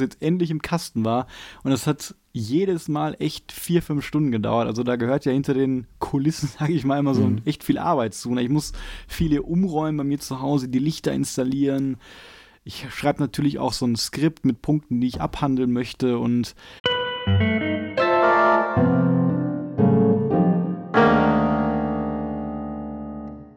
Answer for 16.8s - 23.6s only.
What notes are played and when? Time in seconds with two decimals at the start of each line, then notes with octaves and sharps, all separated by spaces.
16.86 B4
17.27 G2
17.40 A3
17.61 D#4
17.97 F4 C5 E5 A5
18.22 G#3 A3 A#4 D5
18.76 C3 F3 B3
19.29 D4
19.78 A2 C#3 F#3 G3 A3 A#3
20.30 F3 F#3 A#3 C4 D#4 G4
20.94 D2 D#3 G#3 A#3 C#4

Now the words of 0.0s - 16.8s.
jetzt endlich im Kasten war. Und es hat jedes Mal echt vier, fünf Stunden gedauert. Also da gehört ja hinter den Kulissen, sage ich mal, immer so mhm. echt viel Arbeit zu. Ich muss viele umräumen bei mir zu Hause, die Lichter installieren. Ich schreibe natürlich auch so ein Skript mit Punkten, die ich abhandeln möchte und